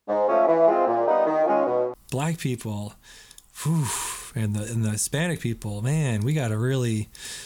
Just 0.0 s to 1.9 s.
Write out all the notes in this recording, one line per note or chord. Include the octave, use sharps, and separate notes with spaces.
G#2
F3 A3 C#4
E3
G#3 C4 F4
A#2
G3 B3 D#4
D#3
G#3 C#4 F4
B2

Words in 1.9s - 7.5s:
black people whew, and the and the Hispanic people, man, we got to really